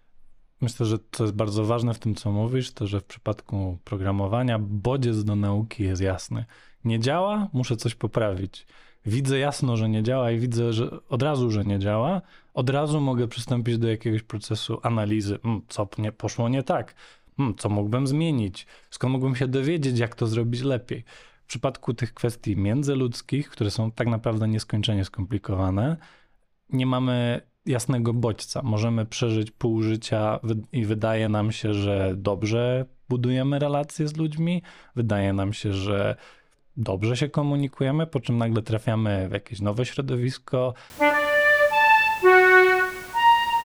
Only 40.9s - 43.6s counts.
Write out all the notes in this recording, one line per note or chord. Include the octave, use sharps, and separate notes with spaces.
D4
D5
A5
F#4
A#5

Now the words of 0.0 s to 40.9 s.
Myślę, że to jest bardzo ważne w tym, co mówisz, to że w przypadku programowania bodziec do nauki jest jasny. Nie działa, muszę coś poprawić. Widzę jasno, że nie działa i widzę że od razu, że nie działa. Od razu mogę przystąpić do jakiegoś procesu analizy. Hmm, co nie poszło nie tak? Hmm, co mógłbym zmienić? Skąd mógłbym się dowiedzieć, jak to zrobić lepiej? W przypadku tych kwestii międzyludzkich, które są tak naprawdę nieskończenie skomplikowane, nie mamy jasnego bodźca. Możemy przeżyć pół życia i wydaje nam się, że dobrze budujemy relacje z ludźmi, wydaje nam się, że dobrze się komunikujemy, po czym nagle trafiamy w jakieś nowe środowisko,